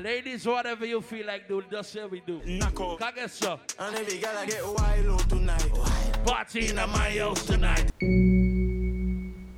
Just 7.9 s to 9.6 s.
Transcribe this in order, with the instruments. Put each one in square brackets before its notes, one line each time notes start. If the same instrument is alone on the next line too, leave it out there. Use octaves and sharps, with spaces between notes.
[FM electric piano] A#1 F#3 C#7